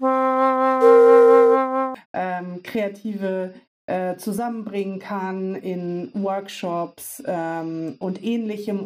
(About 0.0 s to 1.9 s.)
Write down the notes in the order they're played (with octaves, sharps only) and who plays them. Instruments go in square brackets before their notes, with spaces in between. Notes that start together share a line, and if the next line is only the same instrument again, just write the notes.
[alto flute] C4
[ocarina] A#4